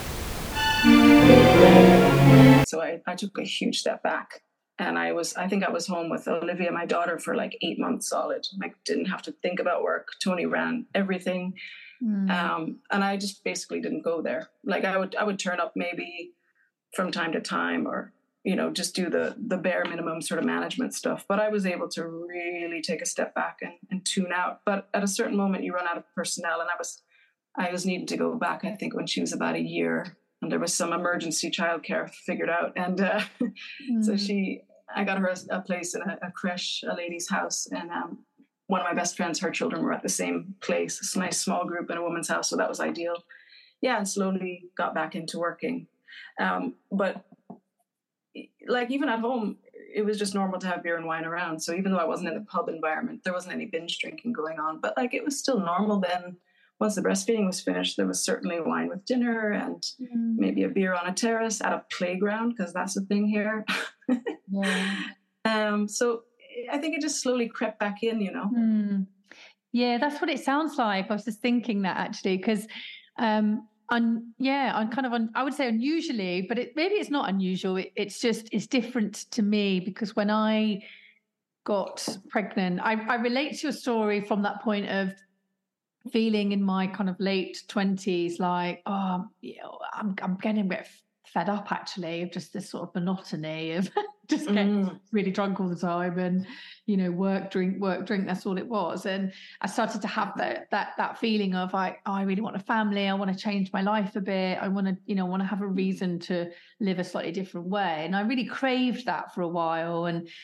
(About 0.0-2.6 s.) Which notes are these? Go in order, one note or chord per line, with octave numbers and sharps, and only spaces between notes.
A5 F#6
A#3 D4 D5
E2 B2 B3 C5 D6
F#3 C#4 E4 F4 A#4
C#3 C#4
C4 C#4 A4 E5